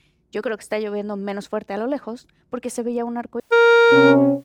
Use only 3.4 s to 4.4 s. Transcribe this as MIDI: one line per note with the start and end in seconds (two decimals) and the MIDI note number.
3.52 4.12 70
3.91 4.32 48
3.91 4.32 61